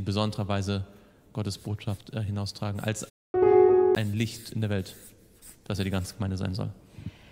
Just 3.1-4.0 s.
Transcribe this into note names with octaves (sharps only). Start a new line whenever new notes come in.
F#4
G#4
F#4
G#4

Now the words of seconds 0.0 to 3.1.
in besonderer Weise Gottes Botschaft äh, hinaustragen als